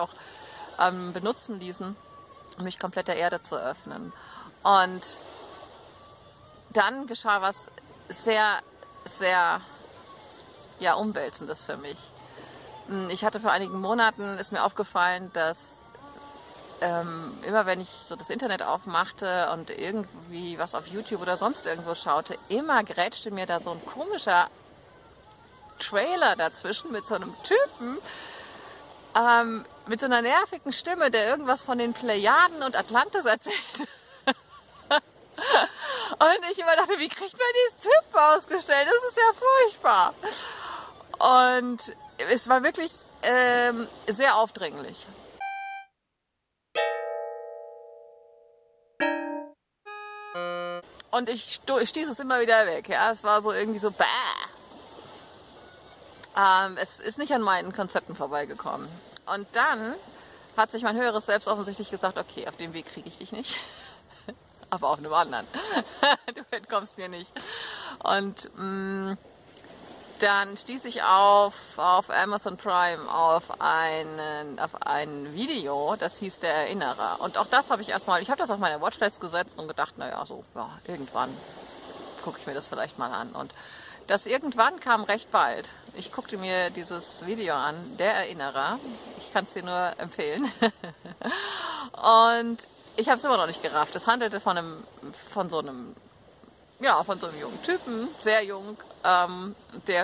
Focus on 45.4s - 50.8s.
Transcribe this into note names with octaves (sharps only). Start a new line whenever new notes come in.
G5
A#4 B4 D5 E5 G#5 A#6
D4 E4 D5 D#5 A#5
G#4
F3